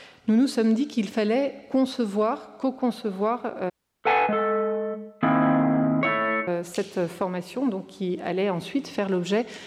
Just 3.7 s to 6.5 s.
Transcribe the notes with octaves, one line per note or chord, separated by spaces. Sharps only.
A4 B4 F#5 G#5 A5
G#3 A4
D#3 A#3 C4 E4 G#4
A3 E4 C#5